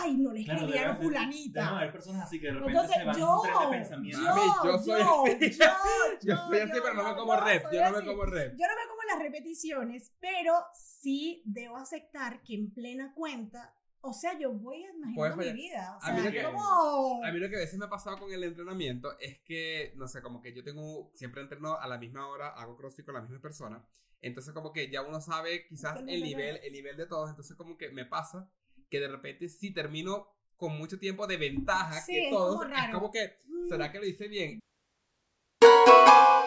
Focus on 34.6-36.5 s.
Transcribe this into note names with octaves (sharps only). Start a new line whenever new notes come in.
A#4 C#5 F#5 B5
F#4 B4 E5 C#6
B4 C5 G#5 D6